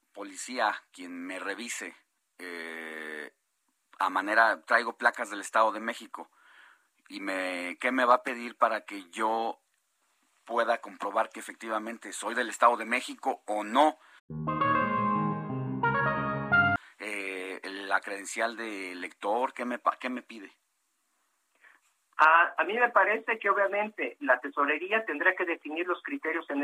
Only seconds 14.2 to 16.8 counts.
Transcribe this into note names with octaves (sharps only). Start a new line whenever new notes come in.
D#2
D#4 C5
A#2 C#5
C5
G#3
G#3
D#3
G#3
C3
C2
C#2 A#4
C#5
C#2
D#5
C#3
C#2
G2 F5